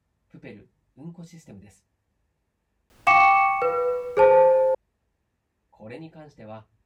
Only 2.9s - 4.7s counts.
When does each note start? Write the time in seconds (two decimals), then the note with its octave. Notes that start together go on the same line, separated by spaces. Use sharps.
3.07 F5 G5 C#6 D6 C#7 E7
3.62 B4
4.17 G#4 C5 A5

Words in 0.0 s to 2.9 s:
プペルうんこシステムです。